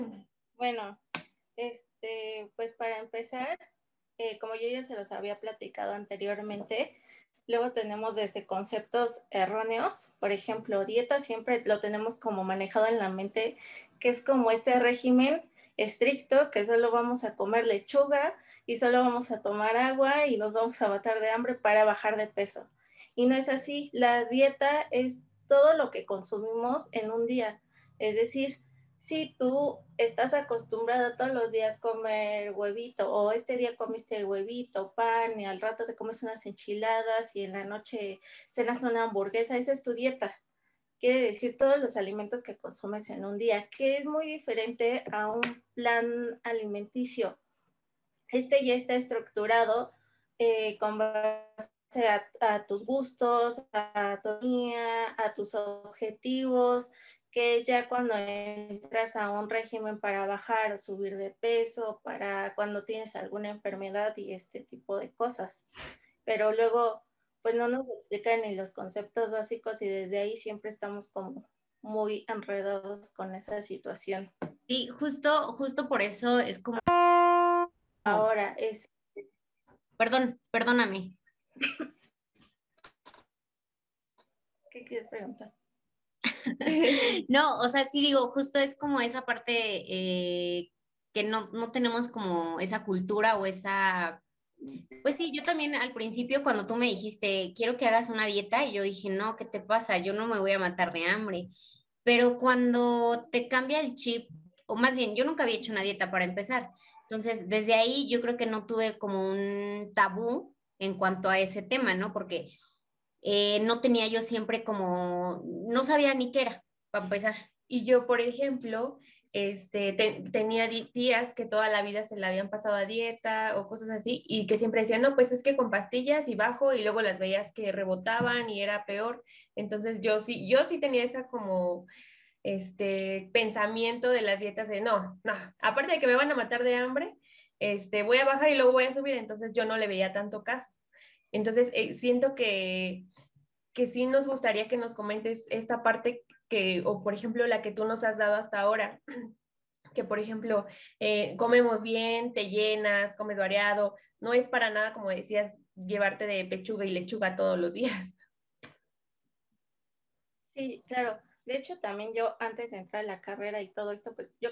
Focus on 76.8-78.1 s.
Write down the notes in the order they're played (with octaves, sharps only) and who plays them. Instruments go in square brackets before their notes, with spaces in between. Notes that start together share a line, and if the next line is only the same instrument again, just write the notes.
[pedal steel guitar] F4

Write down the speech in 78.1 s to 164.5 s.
Ahora es... Perdón, perdóname. ¿Qué quieres preguntar? no, o sea, sí digo, justo es como esa parte eh, que no, no tenemos como esa cultura o esa pues sí, yo también al principio cuando tú me dijiste, quiero que hagas una dieta, y yo dije, no, ¿qué te pasa? Yo no me voy a matar de hambre. Pero cuando te cambia el chip, o más bien, yo nunca había hecho una dieta para empezar. Entonces, desde ahí yo creo que no tuve como un tabú en cuanto a ese tema, ¿no? Porque eh, no tenía yo siempre como, no sabía ni qué era, para empezar. Y yo, por ejemplo, este, tenía tías que toda la vida se la habían pasado a dieta o cosas así y que siempre decían, no, pues es que con pastillas y bajo y luego las veías que rebotaban y era peor. Entonces yo sí, yo sí tenía esa como este pensamiento de las dietas de no, no, aparte de que me van a matar de hambre, este, voy a bajar y luego voy a subir, entonces yo no le veía tanto caso. Entonces eh, siento que, que sí nos gustaría que nos comentes esta parte que, o por ejemplo, la que tú nos has dado hasta ahora, que por ejemplo, eh, comemos bien, te llenas, comes variado, no es para nada, como decías, llevarte de pechuga y lechuga todos los días. Sí, claro. De hecho, también yo antes de entrar a la carrera y todo esto, pues yo